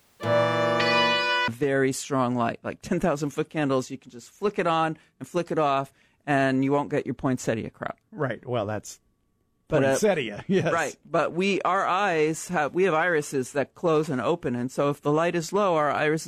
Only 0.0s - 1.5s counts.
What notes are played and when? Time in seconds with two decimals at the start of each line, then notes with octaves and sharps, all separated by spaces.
0.23 A#2 E3 D5
0.81 B4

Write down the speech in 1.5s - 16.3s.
very strong light, like ten thousand foot candles. You can just flick it on and flick it off, and you won't get your poinsettia crop. Right. Well, that's But, uh, poinsettia. yes. Right, but we our eyes have we have irises that close and open, and so if the light is low, our iris